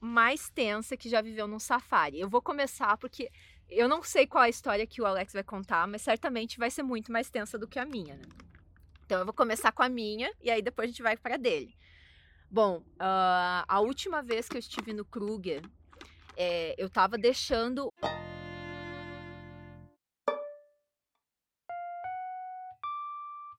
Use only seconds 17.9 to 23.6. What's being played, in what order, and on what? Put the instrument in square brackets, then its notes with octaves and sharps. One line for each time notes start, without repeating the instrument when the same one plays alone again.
[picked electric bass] F1 [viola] D4 F4 [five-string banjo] D#5 A5 A#5
[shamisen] D5
[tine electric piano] F5
F#5
D6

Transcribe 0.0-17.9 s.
mais tensa que já viveu num safari? Eu vou começar porque eu não sei qual a história que o Alex vai contar, mas certamente vai ser muito mais tensa do que a minha, né? Então eu vou começar com a minha e aí depois a gente vai para dele. Bom, ah, a última vez que eu estive no Kruger, é, eu tava deixando